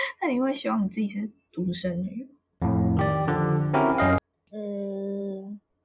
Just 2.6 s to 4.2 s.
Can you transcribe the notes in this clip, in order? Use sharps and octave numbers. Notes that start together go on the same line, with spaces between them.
F2 A2
D#3 G4 D5
D3 F3
C4 C#4 E4 F#4 G4 A#4
F#2 C#4 D#5 F5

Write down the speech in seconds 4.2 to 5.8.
嗯，